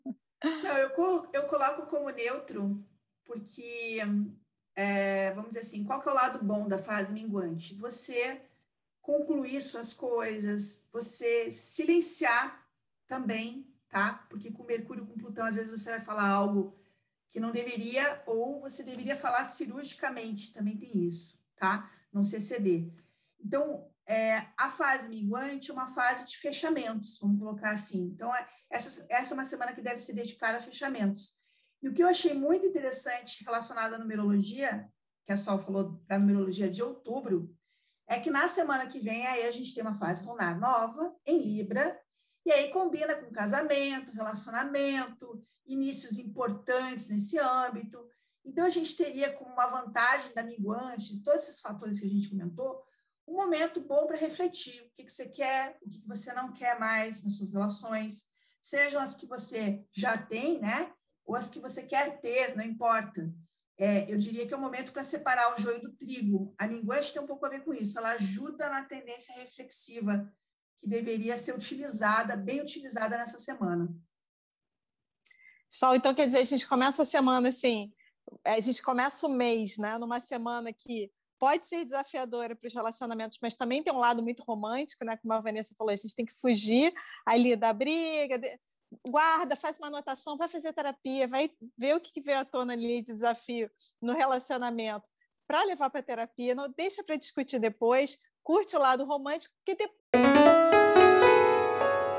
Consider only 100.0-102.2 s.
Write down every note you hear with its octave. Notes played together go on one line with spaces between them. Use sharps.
B3
C#4
D4
E4
G#4
F#4
G#4
B4
A4
C#5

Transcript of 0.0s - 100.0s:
Não, eu, eu coloco como neutro, porque é, vamos dizer assim, qual que é o lado bom da fase minguante? Você concluir suas coisas, você silenciar também, tá? Porque com Mercúrio com Plutão, às vezes você vai falar algo que não deveria, ou você deveria falar cirurgicamente, também tem isso, tá? Não se exceder. Então, é, a fase minguante é uma fase de fechamentos, vamos colocar assim. Então, é, essa, essa é uma semana que deve ser dedicada a fechamentos. E o que eu achei muito interessante relacionado à numerologia, que a Sol falou da numerologia de outubro, é que na semana que vem aí a gente tem uma fase lunar nova em Libra, e aí combina com casamento, relacionamento, inícios importantes nesse âmbito. Então a gente teria como uma vantagem da minguante, todos esses fatores que a gente comentou, um momento bom para refletir o que, que você quer, o que, que você não quer mais nas suas relações, sejam as que você já tem, né? ou as que você quer ter, não importa. É, eu diria que é o momento para separar o joio do trigo. A linguagem tem um pouco a ver com isso, ela ajuda na tendência reflexiva que deveria ser utilizada, bem utilizada nessa semana. Sol, então quer dizer, a gente começa a semana assim, a gente começa o mês, né, numa semana que pode ser desafiadora para os relacionamentos, mas também tem um lado muito romântico, né? Como a Vanessa falou, a gente tem que fugir ali da briga, guarda, faz uma anotação, vai fazer terapia, vai ver o que veio à tona ali de desafio no relacionamento para levar para terapia, não deixa para discutir depois, curte o lado romântico, porque